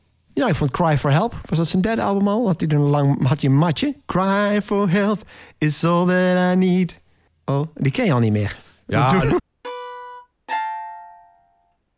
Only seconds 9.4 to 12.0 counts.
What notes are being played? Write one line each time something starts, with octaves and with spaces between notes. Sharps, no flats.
B4 D6
F5 G5 A5 A#5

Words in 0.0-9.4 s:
Ja, ik vond Cry for Help. Was dat zijn derde album al? Had hij een lang had hij een matje? Cry for help is all that I need. Oh, die ken je al niet meer. Ja,